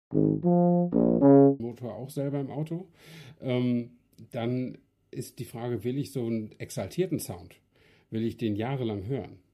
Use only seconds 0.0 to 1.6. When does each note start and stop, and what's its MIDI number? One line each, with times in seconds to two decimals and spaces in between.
0.12 0.33 32
0.43 0.83 53
0.92 1.19 34
1.21 1.48 49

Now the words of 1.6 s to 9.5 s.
Motor auch selber im Auto, ähm, dann ist die Frage, will ich so einen exaltierten Sound? Will ich den jahrelang hören?